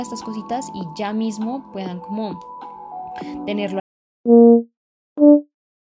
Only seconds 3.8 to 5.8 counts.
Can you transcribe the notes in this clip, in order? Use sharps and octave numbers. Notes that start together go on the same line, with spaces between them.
A#3
D4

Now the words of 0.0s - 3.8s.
de estas cositas y ya mismo puedan como tenerlo